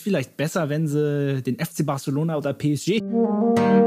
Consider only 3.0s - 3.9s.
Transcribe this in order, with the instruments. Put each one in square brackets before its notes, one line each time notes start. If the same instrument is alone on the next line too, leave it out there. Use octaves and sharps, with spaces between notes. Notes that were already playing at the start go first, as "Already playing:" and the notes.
Already playing: [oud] G3
[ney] A#3
G#3
A#3
[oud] D#3 G3